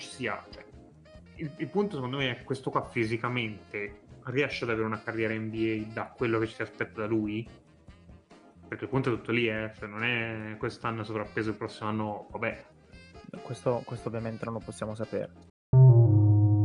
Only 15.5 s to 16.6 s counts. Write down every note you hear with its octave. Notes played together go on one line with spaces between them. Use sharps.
C3
A#2
G#2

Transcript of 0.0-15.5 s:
ci sia. Cioè, il, il punto secondo me è che questo qua fisicamente riesce ad avere una carriera NBA da quello che ci si aspetta da lui. Perché il punto è tutto lì, eh. Cioè, non è quest'anno sovrappeso, il prossimo anno, vabbè. Questo, questo ovviamente non lo possiamo sapere.